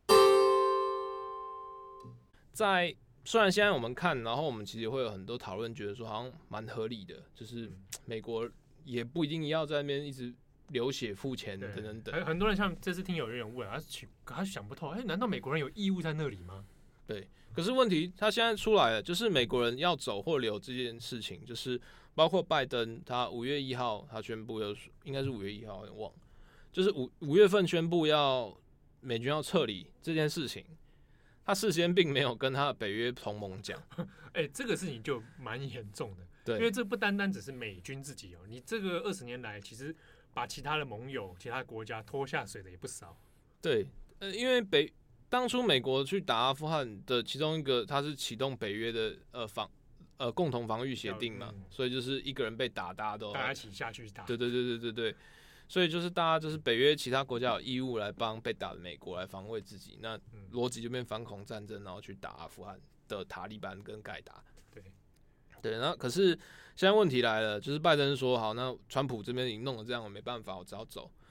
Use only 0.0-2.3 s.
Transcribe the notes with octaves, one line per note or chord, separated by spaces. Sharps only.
G4 A4 C5